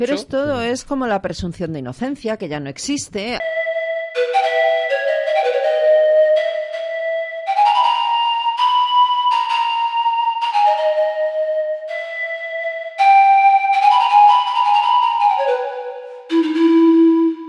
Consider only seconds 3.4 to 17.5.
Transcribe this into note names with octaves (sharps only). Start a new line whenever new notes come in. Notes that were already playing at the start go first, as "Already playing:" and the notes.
Already playing: E5
B4
G5
E5
C#5
D#5
E5
G5
B4
C#5
D#5
E5
E5
G5
G#5
A#5
B5
A#5
B5
A#5
A#5
A#5
G#5
D#5
D#5
D#5
E5
G5
G5
G#5
B5
A#5
G#5
B5
B5
A#5
G#5
A#5
B5
A#5
G#5
G5
C#5
B4
E4
D#4
E4